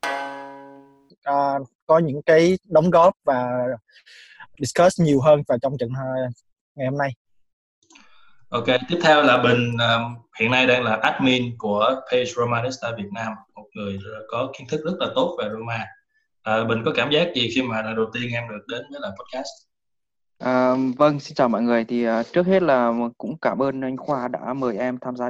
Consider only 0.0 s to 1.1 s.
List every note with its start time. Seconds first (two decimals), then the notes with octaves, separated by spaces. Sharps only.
0.03 C#3